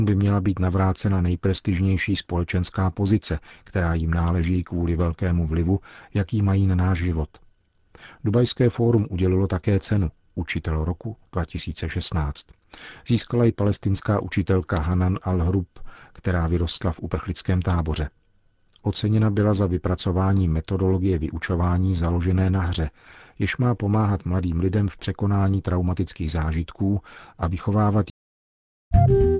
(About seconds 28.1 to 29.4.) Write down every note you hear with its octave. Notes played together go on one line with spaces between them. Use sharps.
G2 C3 F5
D#1 A#2 G4
E2 B3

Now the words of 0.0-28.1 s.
by měla být navrácena nejprestižnější společenská pozice, která jim náleží kvůli velkému vlivu, jaký mají na náš život. Dubajské fórum udělilo také cenu Učitel roku 2016. Získala ji palestinská učitelka Hanan al-Hrub, která vyrostla v uprchlickém táboře. Oceněna byla za vypracování metodologie vyučování založené na hře, jež má pomáhat mladým lidem v překonání traumatických zážitků a vychovávat